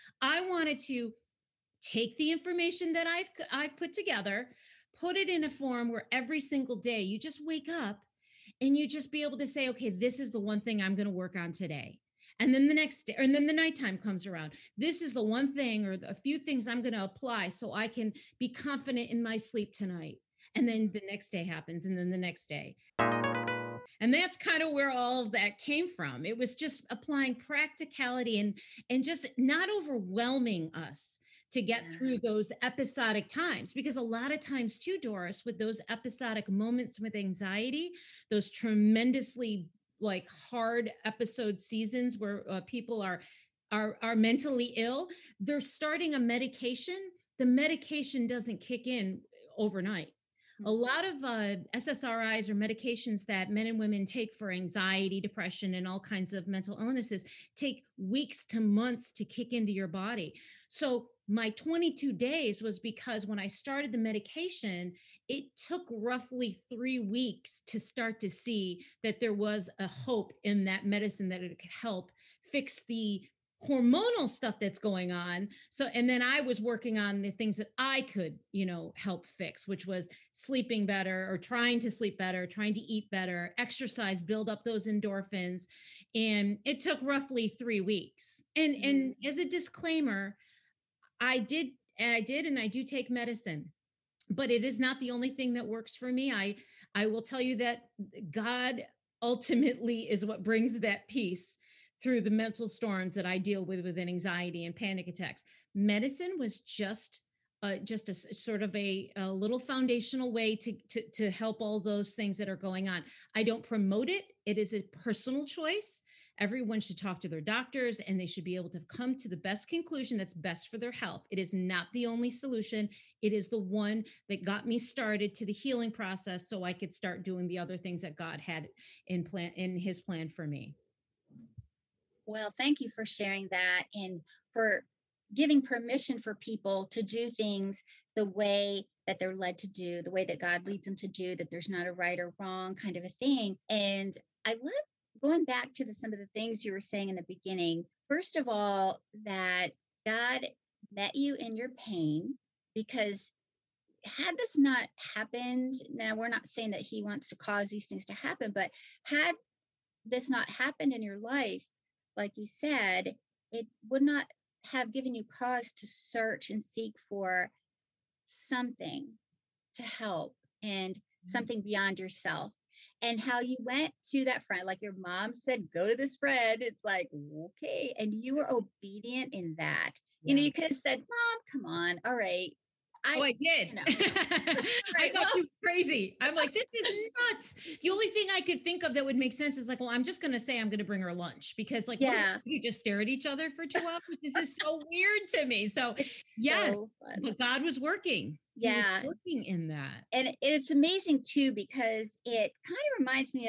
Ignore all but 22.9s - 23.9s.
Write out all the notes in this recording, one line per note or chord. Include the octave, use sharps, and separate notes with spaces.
A#2 G#3 D#4 E5
D#5
C#5
B4
B4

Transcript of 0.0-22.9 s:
I wanted to take the information that I've I've put together, put it in a form where every single day you just wake up and you just be able to say, okay, this is the one thing I'm going to work on today. And then the next day, and then the nighttime comes around. This is the one thing or a few things I'm going to apply so I can be confident in my sleep tonight. And then the next day happens, and then the next day.